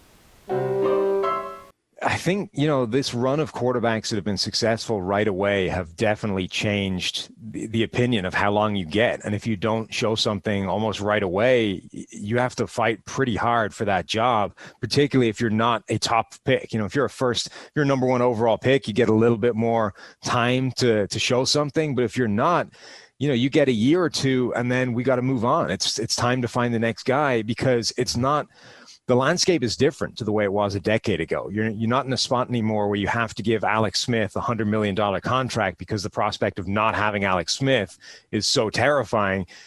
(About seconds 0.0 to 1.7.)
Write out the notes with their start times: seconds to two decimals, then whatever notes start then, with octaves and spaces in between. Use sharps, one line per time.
0.49 C3 G3 F#4
0.82 D#4 C5 D5
1.23 C#5 E5 C6